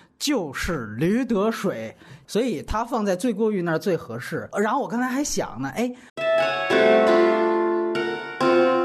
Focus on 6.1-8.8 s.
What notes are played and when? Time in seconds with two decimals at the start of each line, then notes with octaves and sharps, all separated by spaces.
6.17 E5 A5
6.38 C#5 F#5 G#5
6.70 G3 A3 C4 F#4
7.07 D4 F4 B5
7.95 A#4 F#5
8.40 C4 F4 F#4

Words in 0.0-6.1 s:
就是《驴得水》，所以它放在最过誉那儿最合适。然后我刚才还想呢，哎。